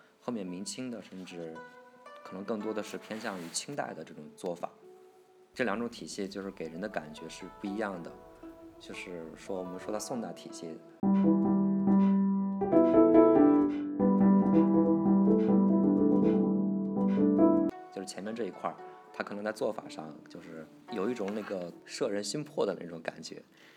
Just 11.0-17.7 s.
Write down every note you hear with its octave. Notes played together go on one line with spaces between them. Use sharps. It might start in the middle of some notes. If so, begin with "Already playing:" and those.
G3
E3
G3
G3
G4
B3 E4
E4 A4
E4 A4
D4 G4
G3 B3
G3
G3
E3
E3
E3
G3
E3 A3
G3 B3
B3 E4
D4 G4
A3 D4
G3 B3
E3 A3
G3
G3
G3 B3
A3 D4
B3 E4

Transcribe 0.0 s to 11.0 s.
后面明清的甚至。可能更多的是偏向于清代的这种做法，这两种体系就是给人的感觉是不一样的。就是说，我们说到宋代体系，